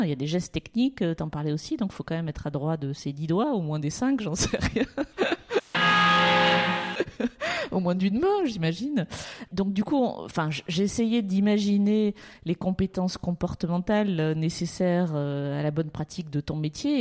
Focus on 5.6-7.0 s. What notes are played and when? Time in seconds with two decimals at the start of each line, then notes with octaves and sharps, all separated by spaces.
5.75 F3 G#4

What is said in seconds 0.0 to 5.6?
Il y a des gestes techniques, euh, t'en parlais aussi, donc faut quand même être adroit de ses dix doigts, au moins des cinq, j'en sais rien.